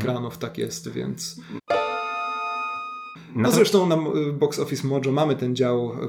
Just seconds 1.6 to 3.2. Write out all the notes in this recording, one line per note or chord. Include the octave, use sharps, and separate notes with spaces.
A4 B4 D5 F5 D#6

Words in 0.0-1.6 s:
ekranów, tak jest, więc...